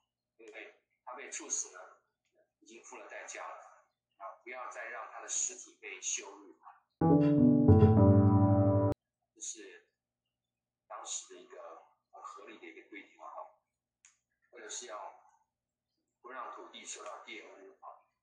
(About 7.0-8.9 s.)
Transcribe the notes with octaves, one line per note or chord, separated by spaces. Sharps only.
E3
D3
B2
A2
A2
G2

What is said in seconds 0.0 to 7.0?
因为他被处死了，已经付了代价了啊。不要再让他的尸体被羞辱，